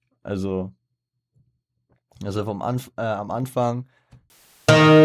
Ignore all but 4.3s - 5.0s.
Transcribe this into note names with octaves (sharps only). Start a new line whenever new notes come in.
D#3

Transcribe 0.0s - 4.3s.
Also also vom Anf äh, am Anfang